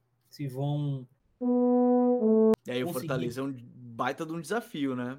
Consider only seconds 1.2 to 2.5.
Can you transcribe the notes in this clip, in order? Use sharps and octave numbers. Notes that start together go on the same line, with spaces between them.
B3
A3